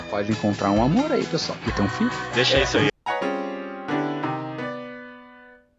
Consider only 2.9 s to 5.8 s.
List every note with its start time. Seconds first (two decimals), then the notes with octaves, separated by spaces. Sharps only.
3.06 B4 C#5 D#5 F#5 G#5 A#5
3.21 G3 C4 C#4 F4 G4 G#4
3.88 D3 B3 C#4 D4 E4 G4
4.23 C3 D#3 D#4 G4
4.58 B3 D5